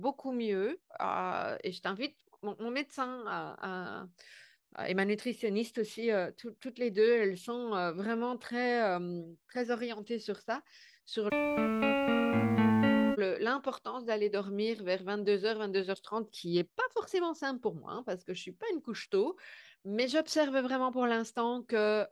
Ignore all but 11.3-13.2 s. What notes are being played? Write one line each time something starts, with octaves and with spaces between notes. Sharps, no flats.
D4
A3
C#4
A#3
A2
A3
C#4